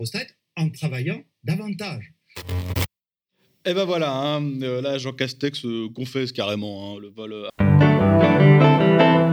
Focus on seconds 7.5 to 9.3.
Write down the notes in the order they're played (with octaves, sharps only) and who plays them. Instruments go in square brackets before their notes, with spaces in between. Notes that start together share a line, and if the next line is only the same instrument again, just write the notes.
[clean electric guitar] G2 [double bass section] D3
[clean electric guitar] F#3 A3 D4
[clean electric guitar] G2 [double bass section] E3
[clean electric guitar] F#3 A3 D4
[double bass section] D3 [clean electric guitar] G3
[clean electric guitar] C4 E4 A4
[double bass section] E3 [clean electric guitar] G3
[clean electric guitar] C4 E4 A4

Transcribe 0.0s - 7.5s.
retraites, en travaillant davantage. Et ben voilà, hein, euh, là Jean Castex euh, confesse carrément hein, le vol euh,